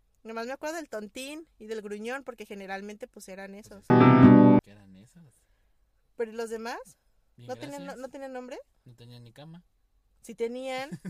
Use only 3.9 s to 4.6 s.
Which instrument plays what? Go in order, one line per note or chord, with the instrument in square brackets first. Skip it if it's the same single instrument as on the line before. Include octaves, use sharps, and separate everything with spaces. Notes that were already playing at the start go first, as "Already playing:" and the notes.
Already playing: [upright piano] B2 E3 G3
C3
[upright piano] B2 [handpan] G3 B3 D4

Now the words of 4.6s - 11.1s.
que eran esos. pero los demás, Bien, ¿no tenían, no, no tenían nombre? No tenían ni cama. Sí tenían,